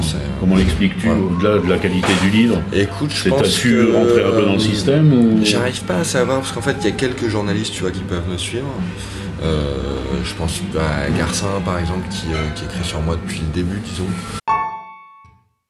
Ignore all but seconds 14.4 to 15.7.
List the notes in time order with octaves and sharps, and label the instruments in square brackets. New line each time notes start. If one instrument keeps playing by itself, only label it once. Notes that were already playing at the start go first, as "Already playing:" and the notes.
[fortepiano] A5 C#6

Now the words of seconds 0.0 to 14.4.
c'est- Comment l'expliques-tu Ouais. au-delà de la qualité du livre? Écoute, je pense t'as su que, rentrer un peu dans le euh, système ou... J'arrive pas à savoir parce qu'en fait il y a quelques journalistes tu vois qui peuvent me suivre. Euh, je pense à Garcin par exemple qui, euh, qui écrit sur moi depuis le début disons.